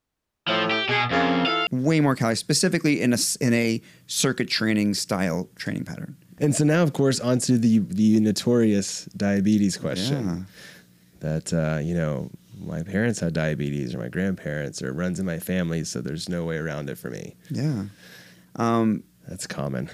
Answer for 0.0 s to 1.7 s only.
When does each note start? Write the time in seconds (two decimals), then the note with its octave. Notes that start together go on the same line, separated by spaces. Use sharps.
0.48 A2 F3
0.71 G4
0.89 B2 G#4
1.11 F2 C#3 A#3 C4
1.46 E3 F4 A4 F5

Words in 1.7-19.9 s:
Way more calories, specifically in a in a circuit training style training pattern. And so now, of course, onto the the notorious diabetes question. Yeah. That uh, you know, my parents had diabetes, or my grandparents, or it runs in my family, so there's no way around it for me. Yeah. Um, That's common.